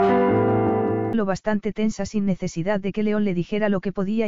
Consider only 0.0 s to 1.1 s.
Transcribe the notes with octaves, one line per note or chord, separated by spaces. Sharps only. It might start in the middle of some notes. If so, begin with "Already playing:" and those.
Already playing: G3 F5
B3
A2
A2
A2
A2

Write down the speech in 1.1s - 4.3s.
lo bastante tensa sin necesidad de que León le dijera lo que podía